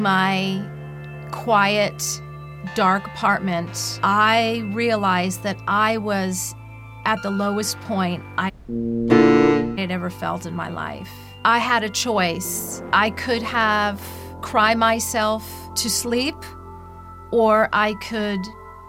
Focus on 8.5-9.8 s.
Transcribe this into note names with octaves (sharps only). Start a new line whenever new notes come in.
A#2
D3 A#3 E4 F4